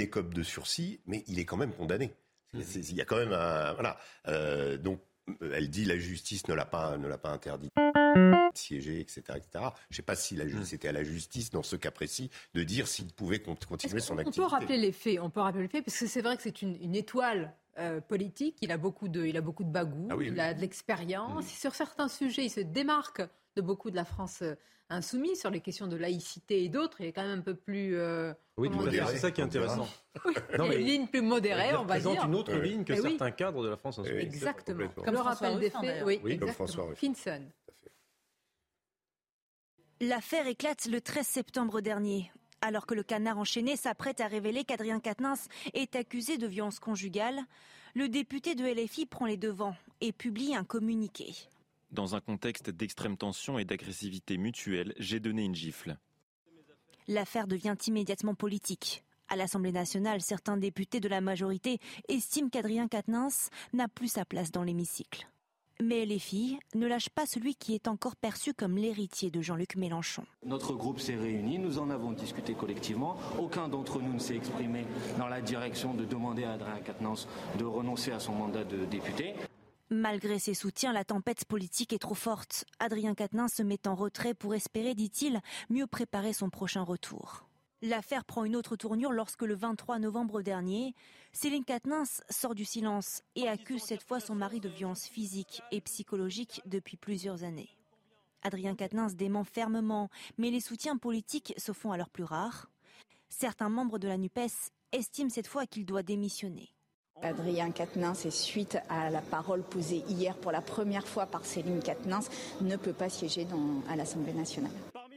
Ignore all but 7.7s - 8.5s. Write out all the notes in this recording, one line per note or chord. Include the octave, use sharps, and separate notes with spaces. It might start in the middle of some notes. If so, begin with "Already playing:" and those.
D4
D4
F#3
F4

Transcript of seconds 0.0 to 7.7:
est comme de sursis, mais il est quand même condamné. Mmh. Il y a quand même un voilà. donc elle dit la justice ne l'a pas ne l'a pas interdit